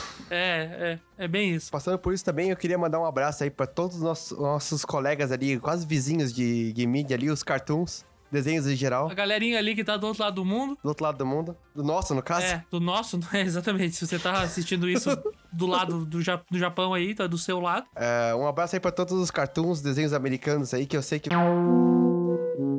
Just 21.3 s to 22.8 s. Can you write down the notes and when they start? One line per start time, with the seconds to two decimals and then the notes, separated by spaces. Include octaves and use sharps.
21.31 F3
21.66 B3
22.26 B4
22.56 C#3